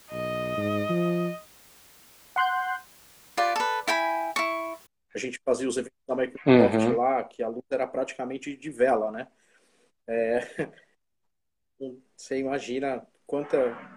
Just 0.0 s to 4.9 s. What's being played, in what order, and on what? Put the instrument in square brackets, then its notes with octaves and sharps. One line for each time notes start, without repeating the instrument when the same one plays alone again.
[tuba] B1 [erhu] D#5
[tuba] G#2
F3
[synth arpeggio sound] F#5 C6 F#6 G6
[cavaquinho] F4 G4 B4 D5
A4 B4
E4 G5 G#5 B5
E4 C#6